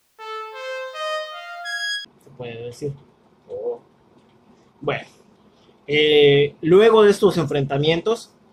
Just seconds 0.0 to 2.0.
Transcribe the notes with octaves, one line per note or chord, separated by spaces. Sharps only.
A4
C5
D#5
F5
G#6